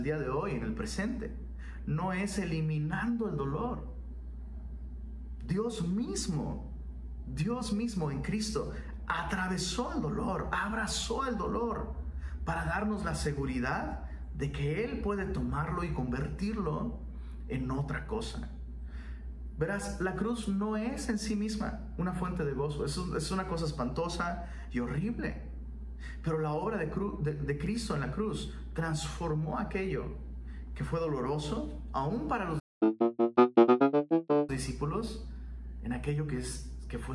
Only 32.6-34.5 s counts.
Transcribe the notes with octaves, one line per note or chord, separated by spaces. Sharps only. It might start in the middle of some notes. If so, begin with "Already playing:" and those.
A2
A#2
A#2
B2
A#2
B2
C#3
D3
E3
D3